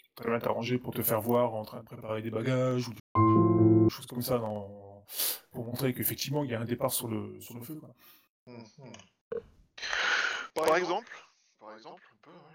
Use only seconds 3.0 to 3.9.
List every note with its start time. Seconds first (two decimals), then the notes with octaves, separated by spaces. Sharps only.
3.15 A2 C6
3.36 F3
3.57 A2